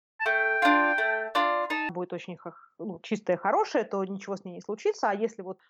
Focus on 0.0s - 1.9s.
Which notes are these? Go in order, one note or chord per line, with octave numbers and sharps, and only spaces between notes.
A5
A3 G5
D4 F4
A3
D4 F4
D#4 A5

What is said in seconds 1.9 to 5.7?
будет очень ну, чистая, хорошая, то ничего с ней не случится. А если вот